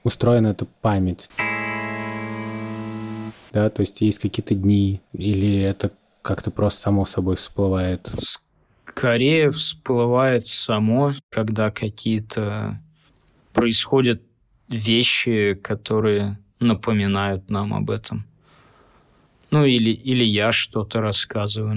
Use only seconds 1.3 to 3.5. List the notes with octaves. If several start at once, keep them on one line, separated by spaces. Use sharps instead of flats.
A2 G#3 E4